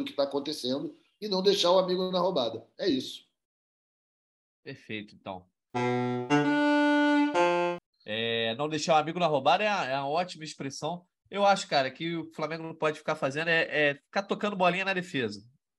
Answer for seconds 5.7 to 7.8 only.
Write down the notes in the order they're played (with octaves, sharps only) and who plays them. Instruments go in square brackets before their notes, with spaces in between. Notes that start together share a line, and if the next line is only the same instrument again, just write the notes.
[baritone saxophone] B2
D3
D4
F3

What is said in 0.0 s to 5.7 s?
que está acontecendo e não deixar o amigo na roubada. É isso. Perfeito, então.